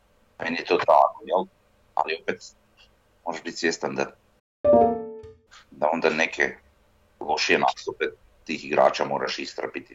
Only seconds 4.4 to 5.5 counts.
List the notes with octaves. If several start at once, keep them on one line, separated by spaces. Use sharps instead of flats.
D5
A#3
A4